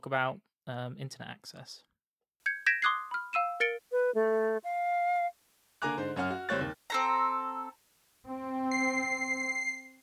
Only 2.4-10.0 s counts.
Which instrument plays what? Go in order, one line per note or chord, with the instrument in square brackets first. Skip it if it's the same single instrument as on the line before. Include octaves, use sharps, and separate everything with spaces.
[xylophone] G6 G#6 C#7
G6 G#6 A#6 B6 D7 E7
C6 D6 D#6 F#6 G#6 C7
B5 F6
F5 E6 D#7 E7
A#4 A6 C#7 D7 G7
[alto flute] B4
A3
F5
[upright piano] D3 A#3 G#5 A#5 D6 F#6
G#2 D3 C5
F#2 C#4 F#5 F6
F#4
F#1 G3 C4 C#5 F#6 A6
D#2
[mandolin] C4 A4 A#5
[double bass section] C4
[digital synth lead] C7